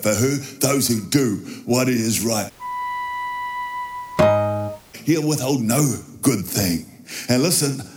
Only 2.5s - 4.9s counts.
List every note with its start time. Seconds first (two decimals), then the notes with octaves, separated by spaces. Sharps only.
2.62 B5
4.19 E2 G#2 D#5 A#5